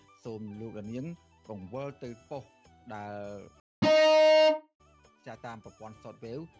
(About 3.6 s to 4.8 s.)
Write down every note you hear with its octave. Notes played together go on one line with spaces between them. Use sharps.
D#4 D#5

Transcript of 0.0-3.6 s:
សូមលោកនាងកង្វល់ទៅប៉ុស្តិ៍ដែល